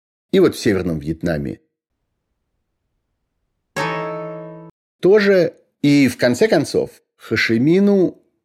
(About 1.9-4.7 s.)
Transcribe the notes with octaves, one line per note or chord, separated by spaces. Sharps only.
E3 D#4 A4 C#5